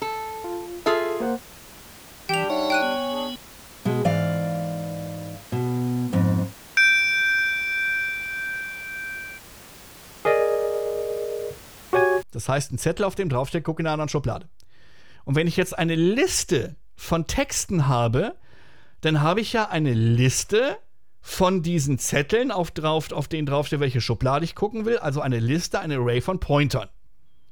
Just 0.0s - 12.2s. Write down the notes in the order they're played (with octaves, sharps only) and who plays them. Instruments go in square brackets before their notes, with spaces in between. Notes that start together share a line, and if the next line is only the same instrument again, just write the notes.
[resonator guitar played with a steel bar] A4
[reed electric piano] F4
[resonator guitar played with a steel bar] F4 G#4 E5 [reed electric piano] A4
[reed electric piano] A#3 C5 F#5
[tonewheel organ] E3 [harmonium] G3 D4 [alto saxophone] G4 [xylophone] G5 F7
[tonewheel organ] D#4 E5 F#5 [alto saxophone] C#5
[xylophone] G5 F#6 D#7
[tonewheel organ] B3 G#5
[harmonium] D4 G#4
[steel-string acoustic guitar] B2 G#3
G#2 E3 D5 F5
B2
F2 G#2
[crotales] G6 D7
[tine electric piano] G#4 A#4 D5 D#5
F#4 G4 C#5 G#5 G#6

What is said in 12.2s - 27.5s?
Das heißt, ein Zettel, auf dem draufsteht, guck in einer anderen Schublade. Und wenn ich jetzt eine Liste von Texten habe, dann habe ich ja eine Liste von diesen Zetteln, auf, drauf, auf denen draufsteht, welche Schublade ich gucken will. Also eine Liste, ein Array von Pointern.